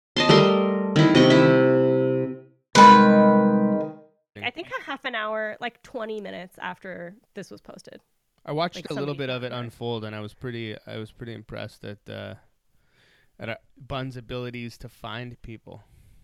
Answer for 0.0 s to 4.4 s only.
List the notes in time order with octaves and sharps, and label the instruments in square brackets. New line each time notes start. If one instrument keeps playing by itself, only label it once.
[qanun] D#5 A5 C6
G3 A3 A#4 C6
D#3 E4
C3 D#5 C#6
E4 E5
[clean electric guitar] C2 G#3 B5 [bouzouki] D#3 B4